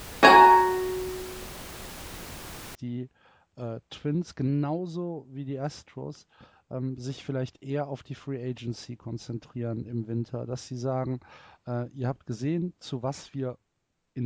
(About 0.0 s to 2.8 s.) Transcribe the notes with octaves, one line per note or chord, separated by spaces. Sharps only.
F#4 G#5 A#5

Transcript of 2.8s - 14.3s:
die äh, Twins genauso wie die Astros ähm, sich vielleicht eher auf die Free Agency konzentrieren im Winter, dass sie sagen, äh, ihr habt gesehen, zu was wir in